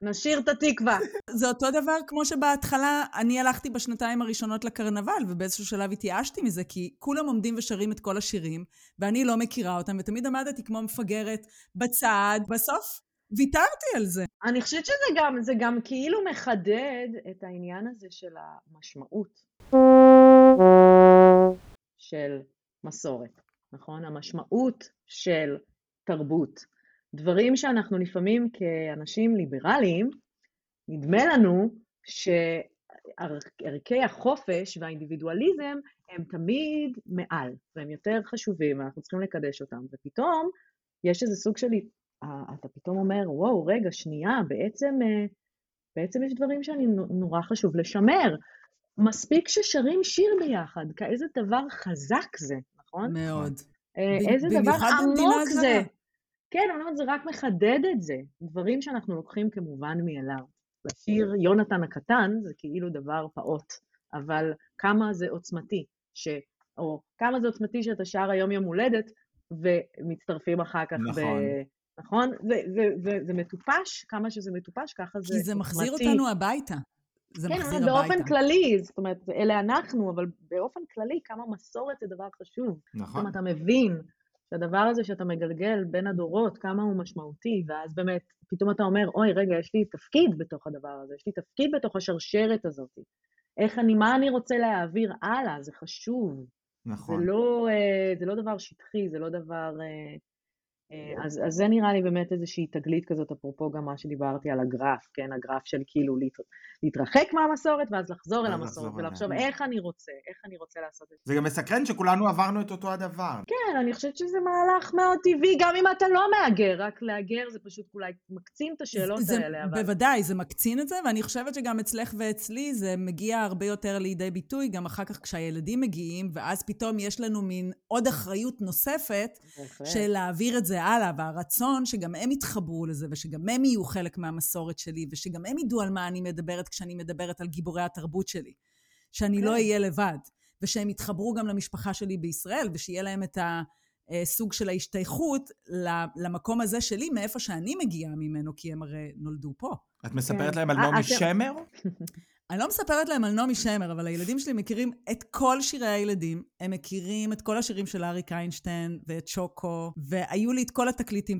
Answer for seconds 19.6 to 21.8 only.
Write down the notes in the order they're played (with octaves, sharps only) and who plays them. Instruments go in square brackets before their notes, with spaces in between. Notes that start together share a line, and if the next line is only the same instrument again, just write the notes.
[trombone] C4
F#3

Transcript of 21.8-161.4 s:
של מסורת, נכון? המשמעות של תרבות. דברים שאנחנו לפעמים כאנשים ליברליים, נדמה לנו שערכי החופש והאינדיבידואליזם הם תמיד מעל, והם יותר חשובים, ואנחנו צריכים לקדש אותם. ופתאום יש איזה סוג של, אתה פתאום אומר, וואו, רגע, שנייה, בעצם, בעצם יש דברים שאני נו- נורא חשוב לשמר. מספיק ששרים שיר ביחד, כאיזה דבר חזק זה, נכון? מאוד. אה, איזה דבר עמוק. זה. כן, אני אומרת, זה רק מחדד את זה. דברים שאנחנו לוקחים כמובן מאליו. לשיר יונתן הקטן זה כאילו דבר פעוט, אבל כמה זה עוצמתי, ש... או כמה זה עוצמתי שאתה שר היום יום הולדת, ומצטרפים אחר כך נכון. ב... נכון? זה, זה, זה, זה מטופש, כמה שזה מטופש, ככה זה כי זה מחזיר עוצמתי. אותנו הביתה. זה כן, מחזיר אבל באופן הביתה. כללי, זאת אומרת, אלה אנחנו, אבל באופן כללי, כמה מסורת זה דבר חשוב. זאת נכון. אומרת, אתה מבין שהדבר הזה שאתה מגלגל בין הדורות, כמה הוא משמעותי, ואז באמת, פתאום אתה אומר, אוי, רגע, יש לי תפקיד בתוך הדבר הזה, יש לי תפקיד בתוך השרשרת הזאת. איך אני, מה אני רוצה להעביר הלאה, זה חשוב. זה נכון. לא, אה, זה לא דבר שטחי, זה לא דבר... אה, אז, אז זה נראה לי באמת איזושהי תגלית כזאת, אפרופו גם מה שדיברתי על הגרף, כן, הגרף של כאילו להת, להתרחק מהמסורת ואז לחזור אל המסורת. ולחשוב איך אני רוצה, איך אני רוצה לעשות את זה. זה גם מסקרן שכולנו עברנו את אותו הדבר. כן, אני חושבת שזה מהלך מאוד טבעי, גם אם אתה לא מהגר, רק להגר זה פשוט אולי מקצין את השאלות זה, האלה, אבל... בוודאי, זה מקצין את זה, ואני חושבת שגם אצלך ואצלי זה מגיע הרבה יותר לידי ביטוי, גם אחר כך כשהילדים מגיעים, ואז פתאום יש לנו מין עוד אחריות נוספת בהחלט. של להעביר את זה הלאה, והרצון שגם הם יתחברו לזה, ושגם הם יהיו חלק מהמסורת שלי, ושגם הם ידעו על מה אני מדברת כשאני מדברת על גיבורי התרבות שלי. שאני כן. לא אהיה לבד, ושהם יתחברו גם למשפחה שלי בישראל, ושיהיה להם את הסוג של ההשתייכות ל- למקום הזה שלי, מאיפה שאני מגיעה ממנו, כי הם הרי נולדו פה. את מספרת כן. להם על אה, נעמי אתם- שמר? אני לא מספרת להם על נעמי שמר, אבל הילדים שלי מכירים את כל שירי הילדים. הם מכירים את כל השירים של אריק איינשטיין ואת שוקו, והיו לי את כל התקליטים